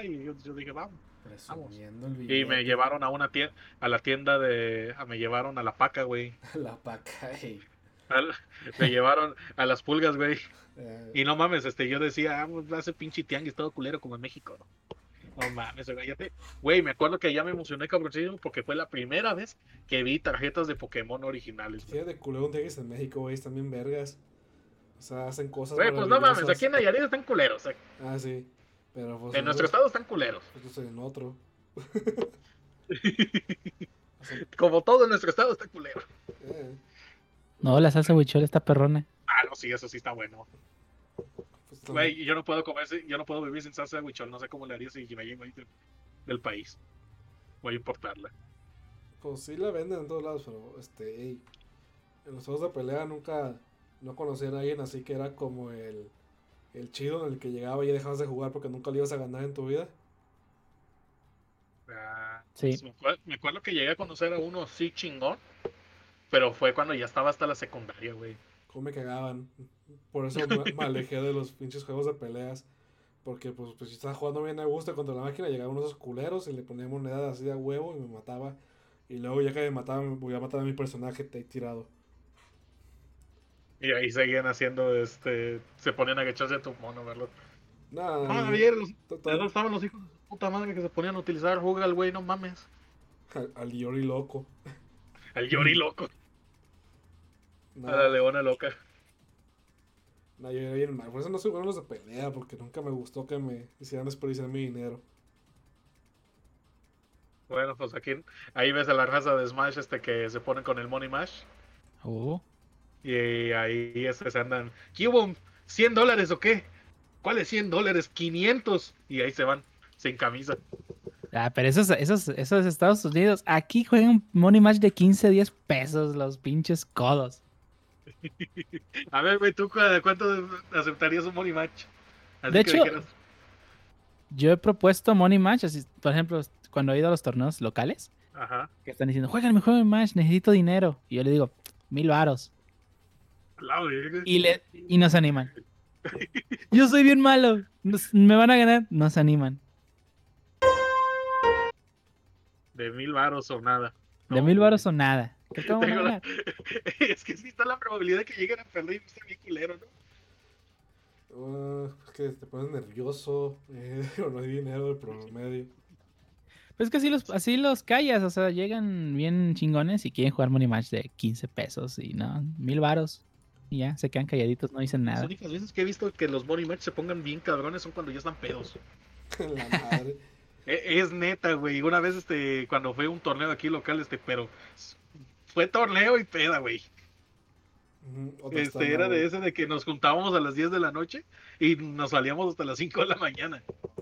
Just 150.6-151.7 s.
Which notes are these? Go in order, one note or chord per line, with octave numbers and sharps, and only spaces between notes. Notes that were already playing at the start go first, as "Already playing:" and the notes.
C5
A#4